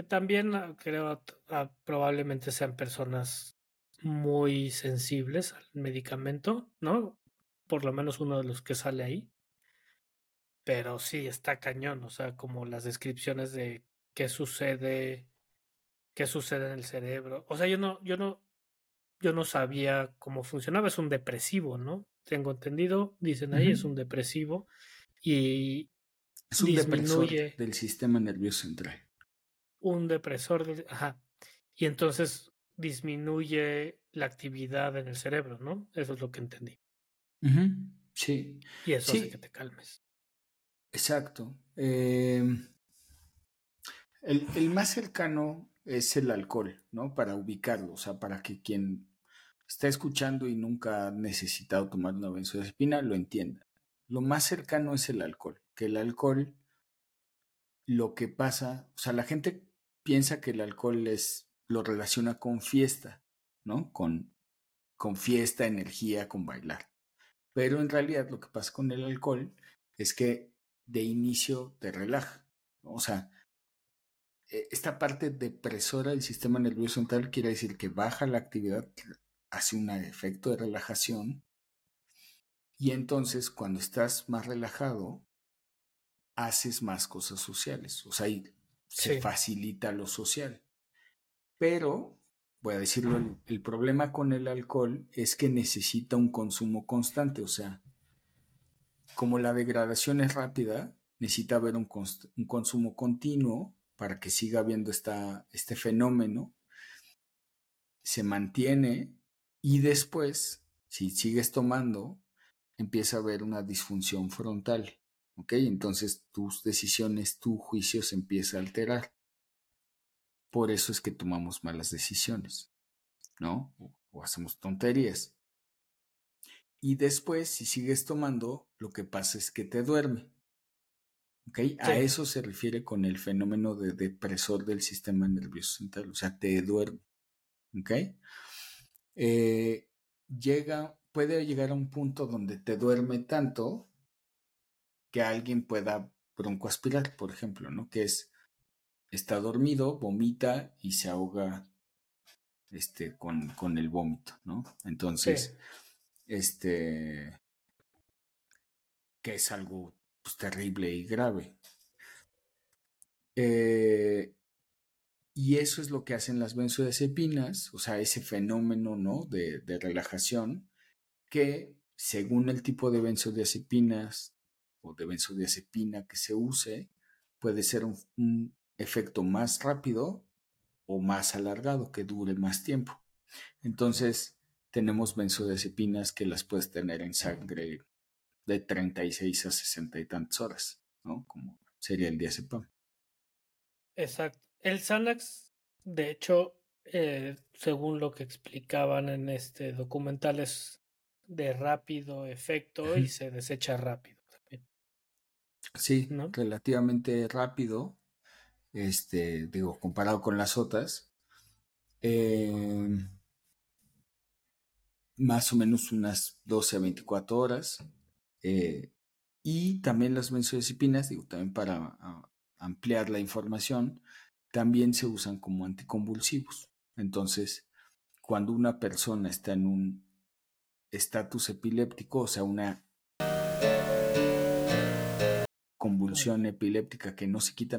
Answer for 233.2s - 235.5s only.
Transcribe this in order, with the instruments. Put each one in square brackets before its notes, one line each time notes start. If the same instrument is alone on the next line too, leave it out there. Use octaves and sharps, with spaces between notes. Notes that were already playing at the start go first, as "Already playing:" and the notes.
Already playing: [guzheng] D#3 F#3 A#3 D#4 G4
[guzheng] D3 F#3 A3 D4 F4 [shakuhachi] C#5
[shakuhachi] C#5
[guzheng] D3 F#3 B3 D4
A#2 F3 A#3 D#4
[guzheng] A#2 F3 G#3 [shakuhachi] C5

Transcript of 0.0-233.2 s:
también ah, creo ah, probablemente sean personas muy sensibles al medicamento, ¿no? Por lo menos uno de los que sale ahí. Pero sí, está cañón, o sea, como las descripciones de qué sucede, qué sucede en el cerebro. O sea, yo no, yo no, yo no sabía cómo funcionaba. Es un depresivo, ¿no? Tengo entendido, dicen ahí, es un depresivo y es un disminuye del sistema nervioso central. Un depresor, del, ajá. Y entonces disminuye la actividad en el cerebro, ¿no? Eso es lo que entendí. Sí. Y eso hace que te calmes. Exacto. Eh, el, el, más cercano es el alcohol, ¿no? Para ubicarlo, o sea, para que quien está escuchando y nunca ha necesitado tomar una benzodiazepina lo entienda. Lo más cercano es el alcohol, que el alcohol, lo que pasa, o sea, la gente piensa que el alcohol es lo relaciona con fiesta, ¿no? Con, con fiesta, energía, con bailar. Pero en realidad lo que pasa con el alcohol es que de inicio te relaja. O sea, e, esta parte depresora del sistema nervioso central quiere decir que baja la actividad, hace un efecto de relajación. Y entonces cuando estás más relajado, haces más cosas sociales. O sea, se facilita lo social. Pero, voy a decirlo, el, problema con el alcohol es que necesita un consumo constante, o sea, como la degradación es rápida, necesita haber un, consumo continuo para que siga habiendo esta, este fenómeno, se mantiene y después, si sigues tomando, empieza a haber una disfunción frontal. ¿Ok? Entonces tus decisiones, tu juicio se empieza a alterar. Por eso es que tomamos malas decisiones, ¿no? O, hacemos tonterías. Y después, si sigues tomando, lo que pasa es que te duerme. ¿Ok? A eso se refiere con el fenómeno de depresor del sistema nervioso central, o sea, te duerme. ¿Ok? Eh, llega, puede llegar a un punto donde te duerme tanto que alguien pueda broncoaspirar, por ejemplo, ¿no? Que es está dormido, vomita y se ahoga este, con, con el vómito, ¿no? Entonces, este, que es algo pues, terrible y grave. Eh, y eso es lo que hacen las benzodiazepinas, o sea, ese fenómeno, ¿no? De, relajación, que según el tipo de benzodiazepinas o de benzodiazepina que se use, puede ser un, efecto más rápido o más alargado, que dure más tiempo. Entonces, tenemos benzodiazepinas que las puedes tener en sangre de 36 a 60 y tantas horas, ¿no? Como sería el diazepam. Exacto. El Xanax, de hecho, eh, según lo que explicaban en este documental, es de rápido efecto y se desecha rápido también. Sí, relativamente rápido este, digo, comparado con las otras. Eh, más o menos unas 12 a 24 horas. Eh, y también las benzodiazepinas, digo, también para ampliar la información, también se usan como anticonvulsivos. Entonces, cuando una persona está en un estatus epiléptico, o sea, una